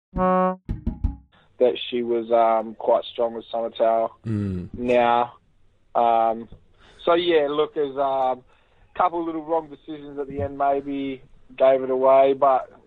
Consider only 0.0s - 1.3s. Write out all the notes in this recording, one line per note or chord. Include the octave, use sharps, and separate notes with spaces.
F#3 C#4
D#4
C#4
C#4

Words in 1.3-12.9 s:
that she was um, quite strong with Samatau Mm. now. Um, so yeah, look, there's um, a couple of little wrong decisions at the end, maybe gave it away, but